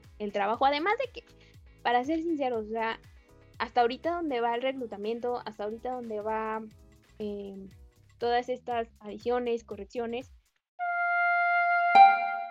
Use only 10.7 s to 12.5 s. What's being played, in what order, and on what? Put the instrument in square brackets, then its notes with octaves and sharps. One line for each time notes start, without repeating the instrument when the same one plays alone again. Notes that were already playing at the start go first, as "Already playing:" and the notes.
[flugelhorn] F5
[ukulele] G5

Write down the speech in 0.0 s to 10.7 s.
el trabajo. Además de que, para ser sinceros, hasta ahorita donde va el reclutamiento, hasta ahorita donde va em, todas estas adiciones, correcciones,